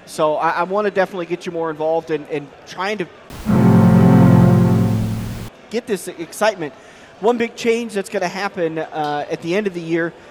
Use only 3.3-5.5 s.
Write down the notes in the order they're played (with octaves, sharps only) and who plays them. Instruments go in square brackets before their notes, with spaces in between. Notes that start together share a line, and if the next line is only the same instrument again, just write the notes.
[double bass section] A2 C3 F3 F#3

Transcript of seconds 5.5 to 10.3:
get this excitement. one big change that's going to happen uh, at the end of the year